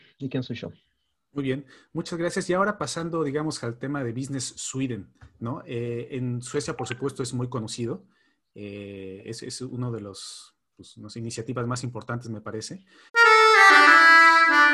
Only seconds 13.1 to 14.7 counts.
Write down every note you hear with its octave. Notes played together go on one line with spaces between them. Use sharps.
A#4
A4
G4
D4
E4
D4